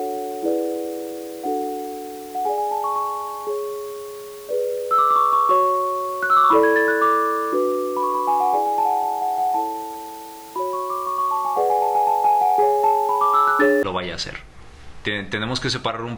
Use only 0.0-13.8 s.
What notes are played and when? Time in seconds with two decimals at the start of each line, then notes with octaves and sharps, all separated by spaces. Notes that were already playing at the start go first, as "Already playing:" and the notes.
Already playing: D4 F#4 A4 C#5 F#5
0.43 E4 G#4 B4 D5
1.44 D4 F#4 A4 F#5
2.35 F#5
2.45 G#4 D5 G#5
2.58 G#5
2.71 A5
2.84 C#6
2.96 C#6
3.47 G#4 C#5
4.49 G#4 B4 D5
4.91 E6
4.98 D6
5.10 D6
5.16 C#6
5.33 C#6
5.49 F#4 C#5 C#6
6.23 F#6
6.30 E6
6.36 D6
6.44 C#6
6.50 E4 A4 D5 B5
6.63 G#6
6.76 A6
6.88 F#6
7.01 D6
7.52 D4 F#4 B4
7.97 B5
8.03 C#6
8.15 B5
8.27 G#5
8.40 F#5
8.53 E4 G#4 D5 G#5
8.66 G#5
8.78 A5
8.85 F#5
8.92 G#5
9.04 A5
9.21 F#5
9.38 F#5
9.54 E4 A4 C#5 A5
10.56 F#4 C#5 B5
10.73 C#6
10.90 D6
11.07 C#6
11.18 C#6
11.31 A5
11.45 G#5
11.56 G#4 B4 D5 F#5
11.70 G#5
11.82 A5
11.95 G#5
12.07 A5
12.24 G#5
12.41 F#5
12.58 G#4 C#5 G#5
12.84 A5
13.09 B5
13.21 D6
13.34 E6
13.47 F#6
13.59 D4 G#4 C#5 A6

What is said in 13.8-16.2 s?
lo vaya a hacer. Te- Tenemos que separar un